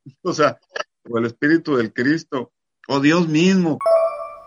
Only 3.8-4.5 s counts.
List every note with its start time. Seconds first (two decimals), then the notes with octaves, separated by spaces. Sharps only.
3.81 C#6
3.86 E5
3.91 D5
3.96 D6